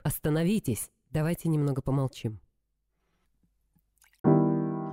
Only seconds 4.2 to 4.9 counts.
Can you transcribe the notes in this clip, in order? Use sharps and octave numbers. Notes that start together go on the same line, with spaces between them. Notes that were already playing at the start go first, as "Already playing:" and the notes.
D#3 G3 B3 E4